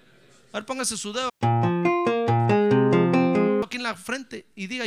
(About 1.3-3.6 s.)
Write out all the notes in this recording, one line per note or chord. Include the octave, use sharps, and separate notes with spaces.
A#2
F3
F4
A#3
A#2
G#3
C3
F3
C4
G#3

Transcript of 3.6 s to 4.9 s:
aquí en la frente y diga,